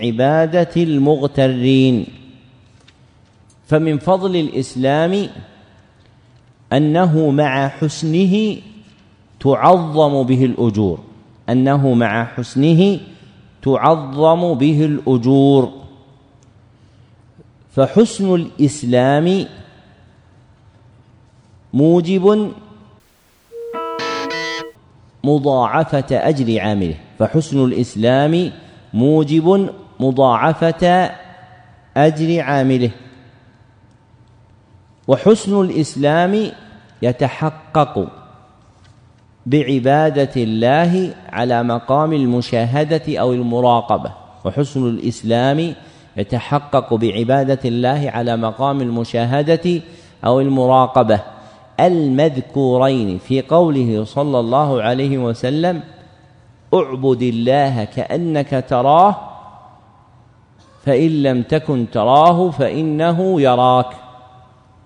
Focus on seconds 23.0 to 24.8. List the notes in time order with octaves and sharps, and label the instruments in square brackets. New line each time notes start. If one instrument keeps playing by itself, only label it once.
[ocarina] A#4
[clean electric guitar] E4
[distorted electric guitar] C#4 A4 [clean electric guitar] E4
[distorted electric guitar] B4 E5